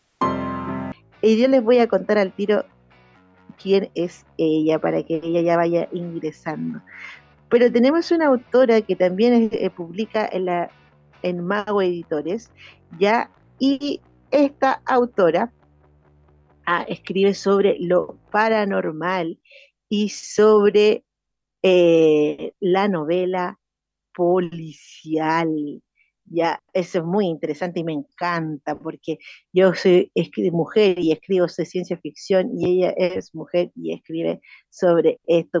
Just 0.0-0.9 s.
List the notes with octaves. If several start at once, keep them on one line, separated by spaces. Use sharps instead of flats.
F2 C3 G3 C6
C3 G3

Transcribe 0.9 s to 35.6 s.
Y yo les voy a contar al tiro quién es ella para que ella ya vaya ingresando. Pero tenemos una autora que también eh, publica en, la, en Mago Editores, ya, y esta autora ah, escribe sobre lo paranormal y sobre eh, la novela policial. Ya, eso es muy interesante y me encanta porque yo soy mujer y escribo de ciencia ficción y ella es mujer y escribe sobre esto.